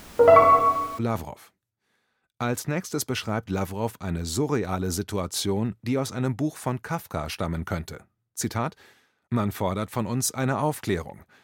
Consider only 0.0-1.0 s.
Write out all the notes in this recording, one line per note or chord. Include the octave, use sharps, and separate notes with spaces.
A#4
E5
C#6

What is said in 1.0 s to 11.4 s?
Lavrov. Als nächstes beschreibt Lavrov eine surreale Situation, die aus einem Buch von Kafka stammen könnte. Zitat: Man fordert von uns eine Aufklärung.